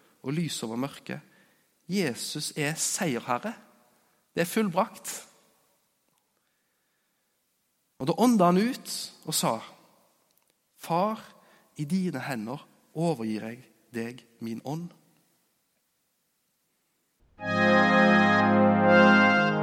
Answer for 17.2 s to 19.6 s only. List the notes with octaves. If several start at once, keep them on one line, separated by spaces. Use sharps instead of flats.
G#2 F3 C4 D#5 G#5
C5 F5
D#3 G#3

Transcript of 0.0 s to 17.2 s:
og lyset over mørket. Jesus er seierherre. Det er fullbrakt. Og Da ånda han ut og sa, Far, i dine hender overgir jeg deg min ånd.